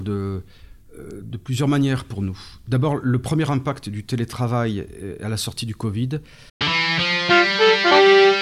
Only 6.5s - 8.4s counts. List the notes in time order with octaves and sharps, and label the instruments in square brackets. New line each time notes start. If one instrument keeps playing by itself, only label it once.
[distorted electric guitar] D3
E3
F3
[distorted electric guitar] G3 [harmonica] F4
[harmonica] A4
F4
D4 G4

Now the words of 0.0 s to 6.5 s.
de, de plusieurs manières pour nous. D'abord, le premier impact du télétravail à la sortie du Covid,